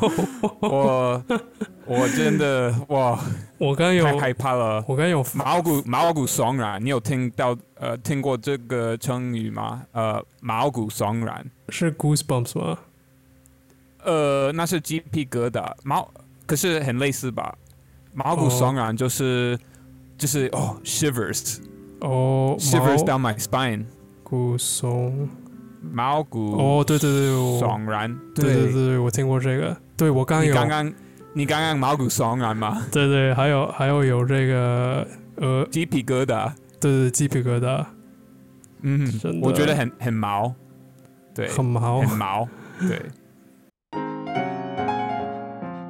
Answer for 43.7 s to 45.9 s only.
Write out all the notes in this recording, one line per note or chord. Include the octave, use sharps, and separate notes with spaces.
D#3 G#3 C4 A#5
F5
C3 F#3 C#4 F#5
A#2 G#3 C4 F#5
G#5
F#5
F5
A#2 G#3 C#4 F5
F3 C4